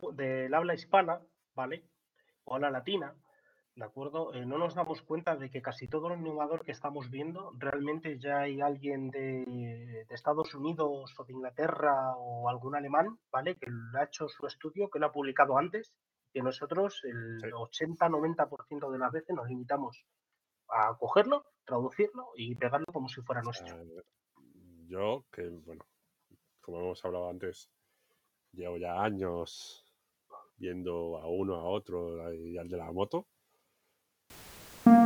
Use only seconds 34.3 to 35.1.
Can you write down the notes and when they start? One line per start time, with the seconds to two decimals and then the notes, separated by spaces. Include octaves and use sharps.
34.86 A#3